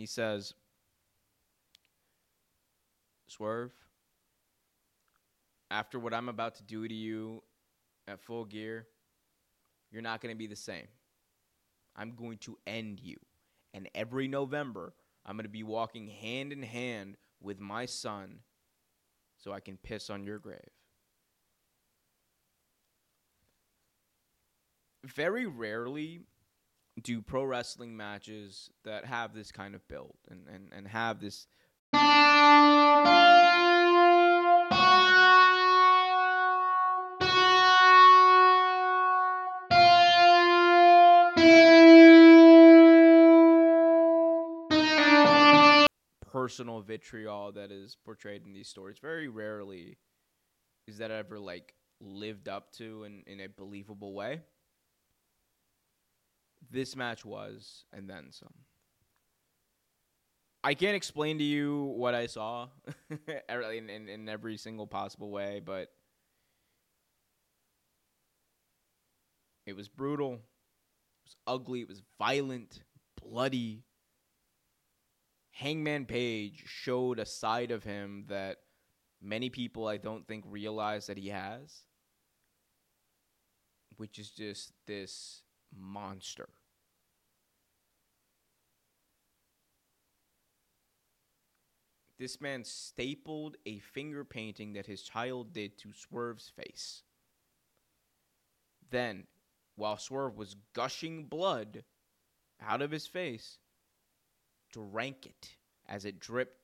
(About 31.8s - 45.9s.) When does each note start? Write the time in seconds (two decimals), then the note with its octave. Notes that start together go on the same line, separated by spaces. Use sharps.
31.94 D4
33.05 F4
34.72 F#4
37.21 F#4
39.71 F4
41.37 E4
44.71 D#4
44.98 D4
45.26 D4
45.53 D4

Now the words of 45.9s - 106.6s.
personal vitriol that is portrayed in these stories. Very rarely is that ever like lived up to in, in a believable way. This match was, and then some. I can't explain to you what I saw in, in, in every single possible way, but it was brutal was ugly. It was violent, bloody. Hangman Page showed a side of him that many people I don't think realize that he has, which is just this monster. this man stapled a finger painting that his child did to Swerve's face. Then, while Swerve was gushing blood out of his face, drank it as it dripped